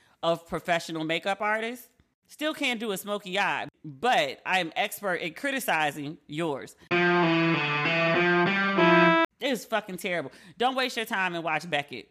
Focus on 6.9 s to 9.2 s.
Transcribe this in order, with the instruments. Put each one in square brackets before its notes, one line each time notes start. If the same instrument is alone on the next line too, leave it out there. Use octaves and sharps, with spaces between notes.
[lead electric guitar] F3
E3
D3
E3
F3
G3
[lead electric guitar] F3 [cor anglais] E4